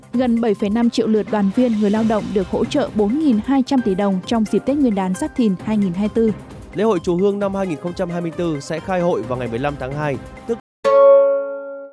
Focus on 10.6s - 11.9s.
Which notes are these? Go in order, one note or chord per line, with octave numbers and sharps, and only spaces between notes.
C#4 A4 C#5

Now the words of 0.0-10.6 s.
Gần 7,5 triệu lượt đoàn viên người lao động được hỗ trợ 4.200 tỷ đồng trong dịp Tết Nguyên đán Giáp Thìn 2024. Lễ hội Chùa Hương năm 2024 sẽ khai hội vào ngày 15 tháng 2, tức